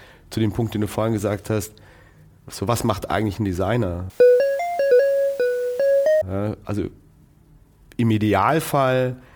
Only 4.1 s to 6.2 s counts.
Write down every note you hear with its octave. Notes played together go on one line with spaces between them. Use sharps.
B4
C#5
F5
C#5
B4
C#5
B4
C#5
D#5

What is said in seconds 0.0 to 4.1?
zu dem Punkt, den du vorhin gesagt hast, so was macht eigentlich ein Designer?